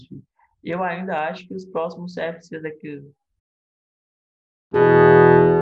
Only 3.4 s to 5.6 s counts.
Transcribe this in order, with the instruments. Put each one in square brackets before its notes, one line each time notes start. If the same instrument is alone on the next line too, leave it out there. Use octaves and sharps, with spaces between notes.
[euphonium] E2 [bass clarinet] B2 [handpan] G#4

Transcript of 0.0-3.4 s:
De, eu ainda acho que os próximos CFCs daqui